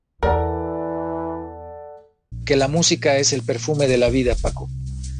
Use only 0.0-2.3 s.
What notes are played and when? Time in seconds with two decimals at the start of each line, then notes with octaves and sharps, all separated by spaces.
0.23 E2 E3 A4 A#4 D5 F#5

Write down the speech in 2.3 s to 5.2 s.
que la música es el perfume de la vida, Paco.